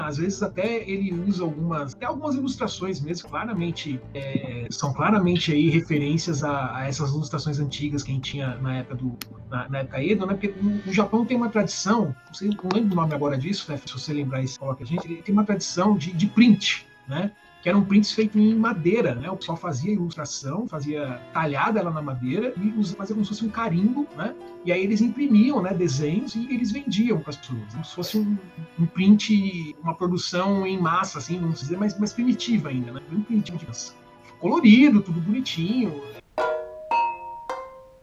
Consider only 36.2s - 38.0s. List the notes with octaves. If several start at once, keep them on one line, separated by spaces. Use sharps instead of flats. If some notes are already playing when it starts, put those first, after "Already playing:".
F#4 A#4 B4 D#5
F3 C5 A#5
C5